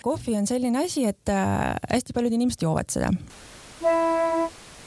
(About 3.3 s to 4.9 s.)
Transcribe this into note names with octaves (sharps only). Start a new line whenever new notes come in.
E4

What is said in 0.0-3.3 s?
kohvi on selline asi, et äh, hästi paljud inimesed joovad seda,